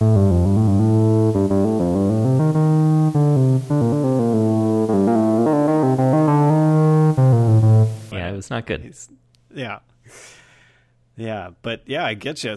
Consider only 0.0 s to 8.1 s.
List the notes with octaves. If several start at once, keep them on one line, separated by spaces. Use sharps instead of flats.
A2
G2
F2
G2
A2
G2
A2
G2
G2
A2
F2
G2
A2
C3
D#3
D#3
D3
C3
D3
A#2
D3
C3
A#2
A2
A2
G2
A#2
A2
A#2
D#3
D3
D#3
C3
C3
D#3
D3
D#3
C3
A#2
A2
A2